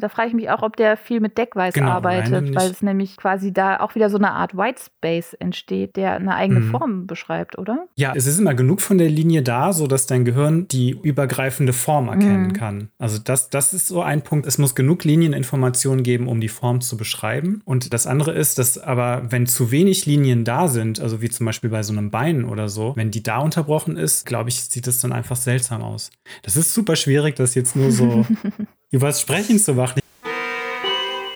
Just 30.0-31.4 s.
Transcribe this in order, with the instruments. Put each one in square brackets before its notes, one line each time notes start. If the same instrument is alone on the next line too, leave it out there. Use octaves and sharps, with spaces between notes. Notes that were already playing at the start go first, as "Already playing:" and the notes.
[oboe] B3 [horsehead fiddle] A#4 C5
[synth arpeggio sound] G4 B5 [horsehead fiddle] C5 [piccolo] F#7